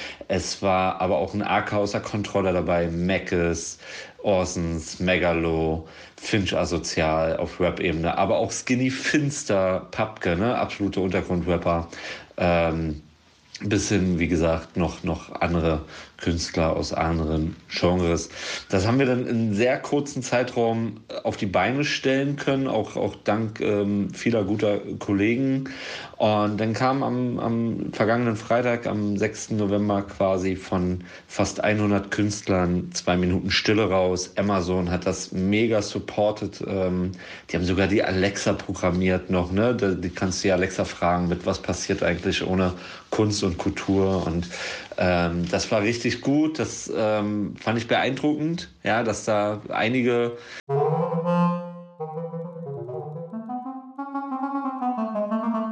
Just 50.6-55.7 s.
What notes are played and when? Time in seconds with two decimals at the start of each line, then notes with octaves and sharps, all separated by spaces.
50.69 C#3
50.76 D3
50.84 D#3
50.92 E3
51.00 F3
51.10 E3
51.22 F3
52.00 D#3
52.16 E3
52.32 E3
52.44 F3
52.55 E3
52.65 C#3
52.76 A#2
52.87 B2
52.93 D#3
52.99 D3
53.15 E3
53.32 A3
53.49 B3
53.65 C4
53.98 C#4
54.14 C#4
54.31 C4
54.42 C#4
54.54 C#4
54.64 C4
54.81 B3
54.97 A3
55.15 G#3
55.31 A3
55.43 A#3
55.54 A3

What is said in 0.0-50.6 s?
es war aber auch ein AK außer Kontrolle dabei, Mackes, Orsons, Megalo, Finch Asozial auf Rap-Ebene, aber auch Skinny Finster, Papke, ne, absolute Untergrundrapper. Ähm, bis hin, wie gesagt, noch, noch andere Künstler aus anderen Genres. Das haben wir dann in sehr kurzen Zeitraum auf die Beine stellen können, auch, auch dank ähm, vieler guter Kollegen. Und dann kam am, am vergangenen Freitag, am 6. November quasi von fast 100 Künstlern zwei Minuten Stille raus. Amazon hat das mega supported. Ähm, die haben sogar die Alexa programmiert noch. Ne? Die, die kannst du ja Alexa fragen, mit was passiert eigentlich ohne Kunst und Kultur. Und ähm, das war richtig gut. Das ähm, fand ich beeindruckend, ja, dass da einige